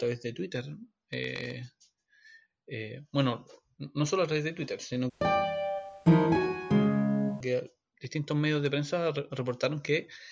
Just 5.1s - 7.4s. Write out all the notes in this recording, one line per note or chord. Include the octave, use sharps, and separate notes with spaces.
D5 G5
F3 D#4 E4 A#4
F#4 G#5
C#3 G#3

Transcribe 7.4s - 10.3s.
que distintos medios de prensa reportaron que